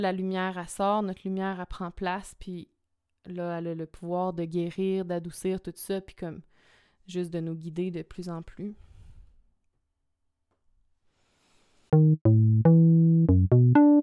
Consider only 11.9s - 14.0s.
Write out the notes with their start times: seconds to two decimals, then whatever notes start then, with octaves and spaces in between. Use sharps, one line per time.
11.93 D#3
12.25 A2
12.65 E3
13.29 F#2
13.52 B2
13.75 D4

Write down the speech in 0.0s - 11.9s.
la lumière, elle sort, notre lumière, elle prend place, puis là, elle a le pouvoir de guérir, d'adoucir tout ça, puis comme juste de nous guider de plus en plus.